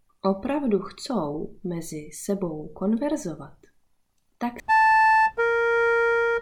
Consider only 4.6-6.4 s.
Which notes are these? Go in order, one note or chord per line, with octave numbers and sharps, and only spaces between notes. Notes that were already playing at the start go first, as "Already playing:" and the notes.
A5
A#4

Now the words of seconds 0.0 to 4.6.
opravdu chcou mezi sebou konverzovat, tak